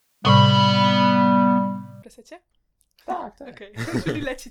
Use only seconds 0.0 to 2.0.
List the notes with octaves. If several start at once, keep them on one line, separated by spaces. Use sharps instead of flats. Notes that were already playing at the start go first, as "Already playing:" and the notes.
A2 C3 G3 B3 B5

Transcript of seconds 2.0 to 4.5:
resecie? Tak, tak. Okej, okay. czyli leci